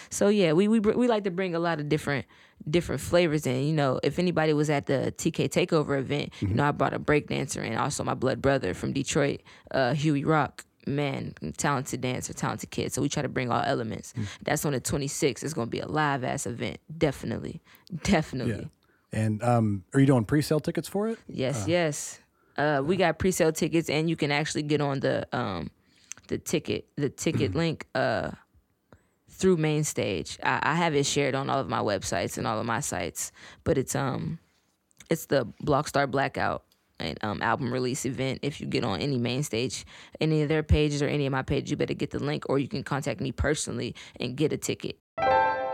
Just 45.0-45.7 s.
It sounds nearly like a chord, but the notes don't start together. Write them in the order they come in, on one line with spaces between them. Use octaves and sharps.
E5 G5 C5 A5